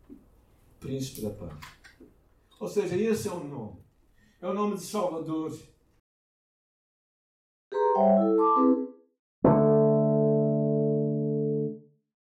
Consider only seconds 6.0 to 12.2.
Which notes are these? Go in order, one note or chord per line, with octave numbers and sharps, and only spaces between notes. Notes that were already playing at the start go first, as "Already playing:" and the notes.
G4 G#4 B4 A#5 C6
G3 C5 C#5 E5 F#5 G5
E4 A4
A5 C6 D6
C4 E4 G#4 B4
D3 A3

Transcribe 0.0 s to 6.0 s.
príncipe da paz. Ou seja, esse é o nome. É o nome de Salvador.